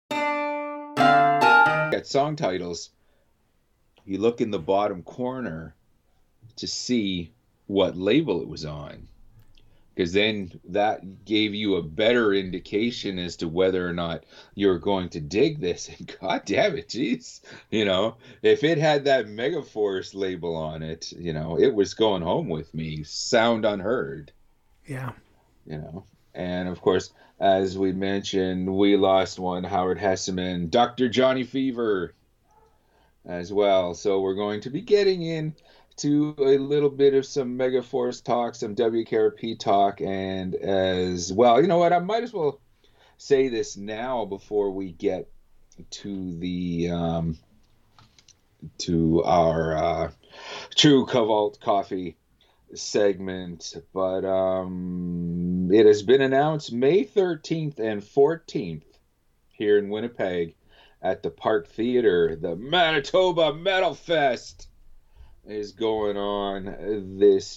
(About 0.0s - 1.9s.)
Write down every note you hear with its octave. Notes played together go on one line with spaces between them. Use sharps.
D4
D3 C4 F5
A#4 G#5 A5
D#3